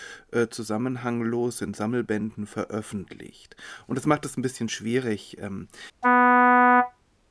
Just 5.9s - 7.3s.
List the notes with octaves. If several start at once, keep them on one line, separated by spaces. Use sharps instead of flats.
B3